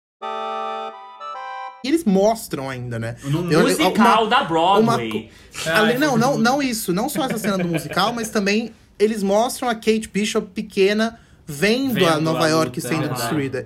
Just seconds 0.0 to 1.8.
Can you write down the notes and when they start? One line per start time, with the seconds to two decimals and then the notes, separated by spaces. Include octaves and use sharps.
0.22 A3 G4 A4 D5 D6 D#6
0.93 B5
1.20 D5 E6
1.35 C5 G5 B5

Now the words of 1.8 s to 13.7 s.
E eles mostram ainda, né? No Eu- musical uma- da Broadway. uma- Ale- não, não, não isso. Não só essa cena do musical, mas também eles mostram a Kate Bishop pequena vendo, Vendo a Nova a York luta, sendo é destruída.